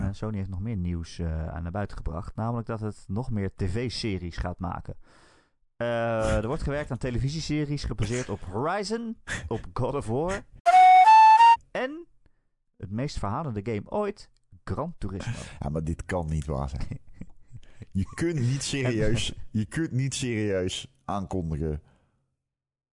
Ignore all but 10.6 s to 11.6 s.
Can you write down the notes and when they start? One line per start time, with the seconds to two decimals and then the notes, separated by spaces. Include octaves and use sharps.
10.66 F5
10.72 F#5
11.06 A5
11.39 A#5